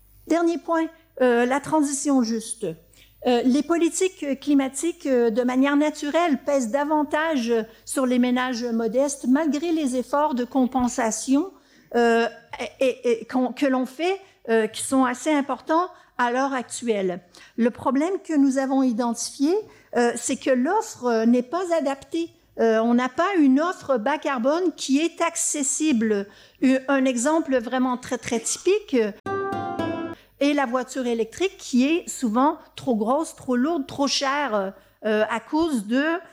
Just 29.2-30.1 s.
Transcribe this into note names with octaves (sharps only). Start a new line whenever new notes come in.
G4
F4
E4